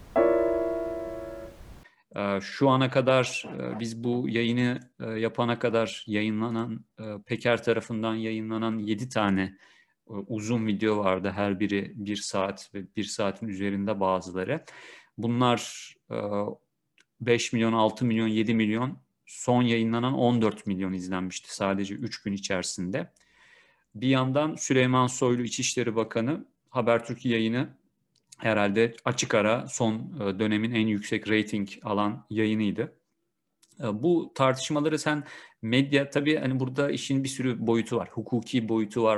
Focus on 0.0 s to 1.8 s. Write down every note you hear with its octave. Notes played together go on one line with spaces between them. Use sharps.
E4 F4 A#4 C#5 D5 E5